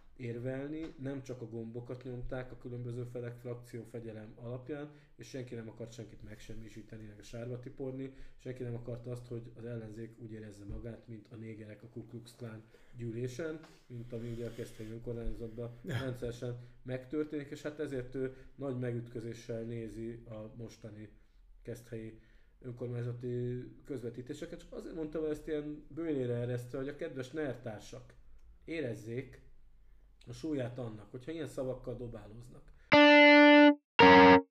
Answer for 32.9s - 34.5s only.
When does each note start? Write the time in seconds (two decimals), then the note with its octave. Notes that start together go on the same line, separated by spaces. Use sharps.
32.93 D4
34.00 C#4 A#4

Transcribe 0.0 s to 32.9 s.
érvelni, nem csak a gombokat nyomták a különböző felek frakció fegyelem alapján, és senki nem akart senkit megsemmisíteni, meg a sárba tiporni, senki nem akarta azt, hogy az ellenzék úgy érezze magát, mint a négerek a Ku Klux Klan gyűlésen, mint ami ugye a Keszthelyi önkormányzatban rendszeresen megtörténik, és hát ezért ő nagy megütközéssel nézi a mostani Keszthelyi önkormányzati közvetítéseket, csak azért mondtam ezt ilyen bőnére eresztve, hogy a kedves nertársak érezzék a súlyát annak, hogyha ilyen szavakkal dobálóznak,